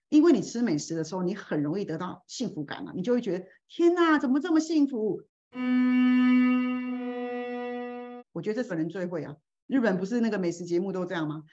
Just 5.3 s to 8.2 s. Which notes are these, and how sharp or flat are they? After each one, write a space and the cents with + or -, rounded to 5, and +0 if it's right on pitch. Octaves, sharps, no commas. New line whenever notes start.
B3 +30
B3 -20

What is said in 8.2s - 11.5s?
我觉得这本人最会啊。日本不是那个美食节目都这样吗？